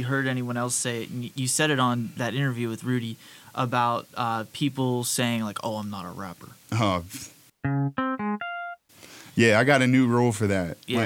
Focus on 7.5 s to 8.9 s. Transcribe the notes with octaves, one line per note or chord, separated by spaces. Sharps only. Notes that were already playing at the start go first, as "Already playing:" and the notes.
C#3
C4
G#3
F5